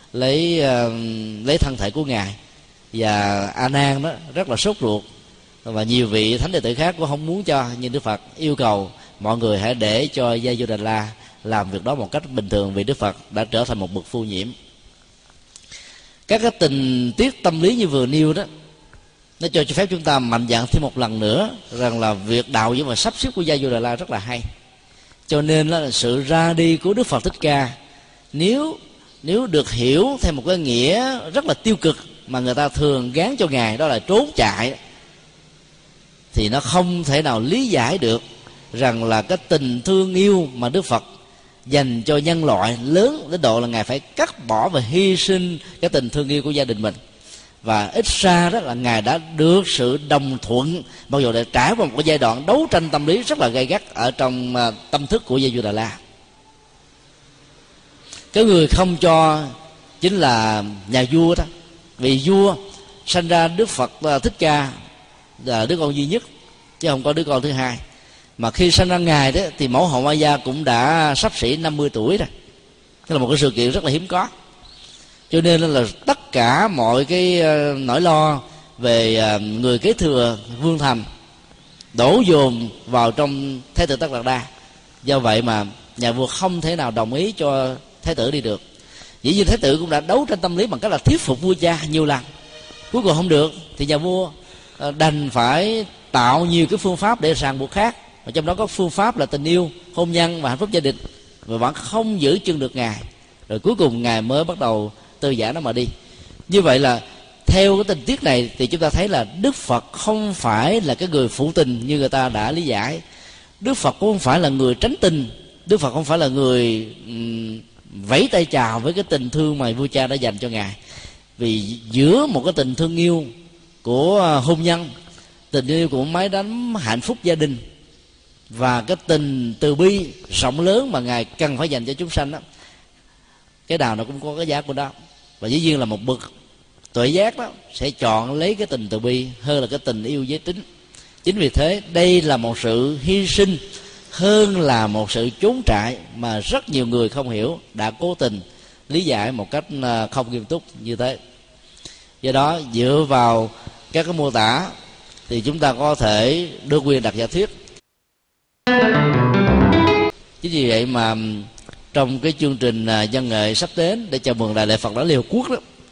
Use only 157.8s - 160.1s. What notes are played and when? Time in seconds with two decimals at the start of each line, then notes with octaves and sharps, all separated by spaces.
158.67 B3
158.81 A3
158.95 D3
159.13 B2
159.34 G3
159.47 C2
159.61 G2
159.72 E4
159.87 G#4